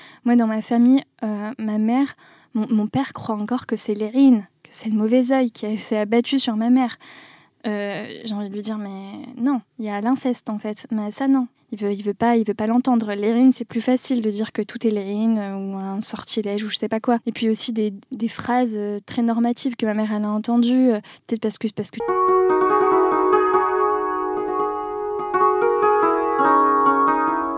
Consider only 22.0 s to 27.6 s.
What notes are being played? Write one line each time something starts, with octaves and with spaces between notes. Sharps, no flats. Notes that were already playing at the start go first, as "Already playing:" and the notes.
Already playing: G#4 A#4
F#4
F#4
D#4
F#4
G#4
F#4
E4
D#4
G#4
F#4
G#4
F#4
G#4
G#4
F#4
G#4
A#4
G#4
E4
C#4
D#4
C#4
D#4
E4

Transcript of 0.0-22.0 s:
Moi, dans ma famille, euh, ma mère, mon, père croit encore que c'est l'érine, que c'est le mauvais œil qui s'est abattu sur ma mère. Euh, j'ai envie de lui dire, mais non, il y a l'inceste en fait. Mais ça, non il veut, il veut pas, il veut pas l'entendre. L'érine, c'est plus facile de dire que tout est l'érine euh, ou un sortilège ou je sais pas quoi. Et puis aussi des, phrases euh, très normatives que ma mère a entendues, euh, peut-être parce que parce que